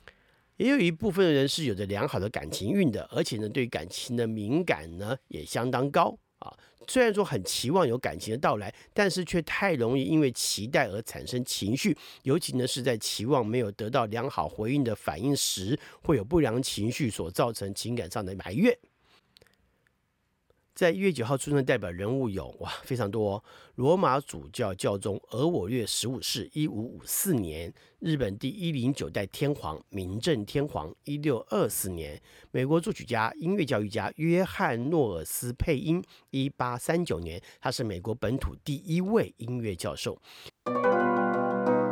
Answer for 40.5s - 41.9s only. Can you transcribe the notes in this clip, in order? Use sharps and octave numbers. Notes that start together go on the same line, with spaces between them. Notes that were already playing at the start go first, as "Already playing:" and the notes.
B2 D5
C#5
G3 B4
F4
B2
G3
B2
G3
B2 D#4